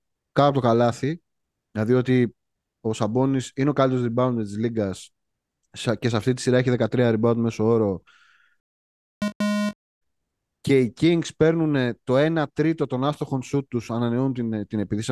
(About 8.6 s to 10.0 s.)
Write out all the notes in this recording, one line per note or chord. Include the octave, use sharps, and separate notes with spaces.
G#3
G#3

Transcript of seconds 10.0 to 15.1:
και οι Kings παίρνουν το 1 τρίτο των άστοχων σουτ τους, ανανεώνουν την, την επίδυση.